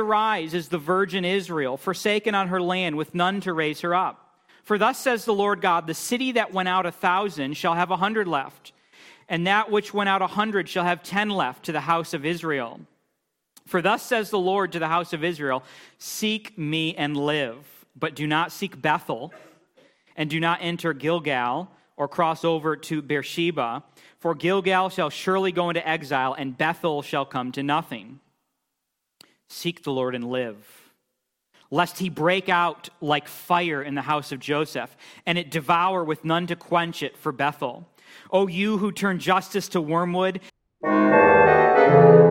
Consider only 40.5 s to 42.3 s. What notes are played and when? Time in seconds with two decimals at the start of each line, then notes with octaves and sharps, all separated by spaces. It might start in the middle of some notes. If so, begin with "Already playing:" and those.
40.84 C3 D#3 G#3 D#4 F4 F#4
41.11 E2 G2 D#3 A#3 C5 A5
41.46 F#4 G4 A4 B4 C#5 D#5
41.74 A#3 C#4 D4 G#4 A4 B4
41.88 F2 C#3 E3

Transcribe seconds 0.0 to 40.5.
rise is the virgin Israel, forsaken on her land with none to raise her up. For thus says the Lord God, the city that went out a thousand shall have a hundred left, and that which went out a hundred shall have ten left to the house of Israel. For thus says the Lord to the house of Israel, Seek me and live, but do not seek Bethel, and do not enter Gilgal, or cross over to Beersheba, for Gilgal shall surely go into exile, and Bethel shall come to nothing. Seek the Lord and live, lest he break out like fire in the house of Joseph, and it devour with none to quench it for Bethel. O you who turn justice to wormwood